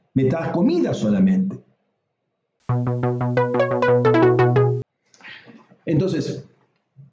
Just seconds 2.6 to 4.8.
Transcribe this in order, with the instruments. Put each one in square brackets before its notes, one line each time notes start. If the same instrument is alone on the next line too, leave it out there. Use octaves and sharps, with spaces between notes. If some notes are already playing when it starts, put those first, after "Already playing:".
[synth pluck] B2
B2
B2
B2
B2 B4
B2
C#5
B2
B4
B2
B2 A4
E4
B2 F#4
B2 F#4
B2 G#4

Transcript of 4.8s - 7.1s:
Entonces,